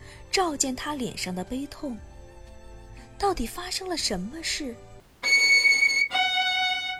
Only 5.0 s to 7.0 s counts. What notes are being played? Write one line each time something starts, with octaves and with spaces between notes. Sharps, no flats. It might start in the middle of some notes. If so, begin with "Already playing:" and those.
C#7
F#5